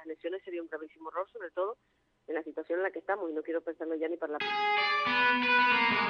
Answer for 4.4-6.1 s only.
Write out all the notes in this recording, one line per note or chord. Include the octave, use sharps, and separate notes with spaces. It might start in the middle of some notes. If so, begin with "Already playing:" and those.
G#4
D5
B3
B4
B3
A#3
G#3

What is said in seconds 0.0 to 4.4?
elecciones sería un gravísimo error, sobre todo en la situación en la que estamos, y no quiero pensarlo ya ni para La